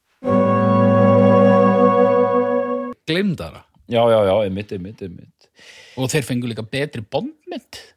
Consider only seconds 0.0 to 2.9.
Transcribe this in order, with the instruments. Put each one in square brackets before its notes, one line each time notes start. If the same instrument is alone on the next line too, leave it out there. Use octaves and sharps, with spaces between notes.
[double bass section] A2 G3 [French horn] B3 [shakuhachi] C#5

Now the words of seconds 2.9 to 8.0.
gleymdara. Já, já, já, einmitt, einmitt, einmitt. Og þeir fengu líka betri bondmynd.